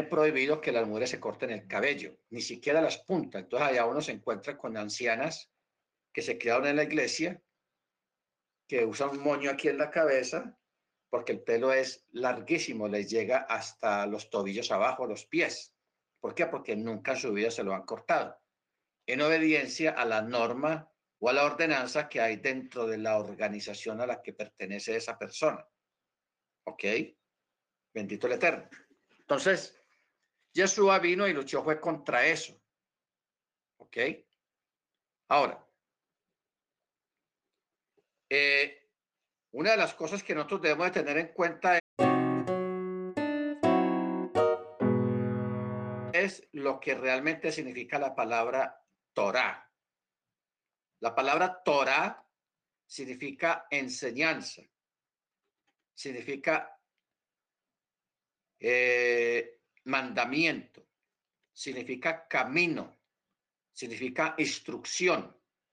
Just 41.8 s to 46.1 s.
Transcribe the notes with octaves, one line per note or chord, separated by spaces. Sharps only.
C3 F3 D#4 F#4 G4 C#5
F#3
D4 D#4
F#3 C4 D#4 E4 F#4
F#4 A#4 C#5 D#5
G#2 B2 G#3 B4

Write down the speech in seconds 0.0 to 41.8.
prohibido que las mujeres se corten el cabello, ni siquiera las puntas. Entonces allá uno se encuentra con ancianas que se criaron en la iglesia que usa un moño aquí en la cabeza porque el pelo es larguísimo, les llega hasta los tobillos abajo, los pies. ¿Por qué? Porque nunca en su vida se lo han cortado. En obediencia a la norma o a la ordenanza que hay dentro de la organización a la que pertenece esa persona. ¿Ok? Bendito el Eterno. Entonces, Yeshua vino y luchó fue contra eso. ¿Ok? Ahora, eh, una de las cosas que nosotros debemos de tener en cuenta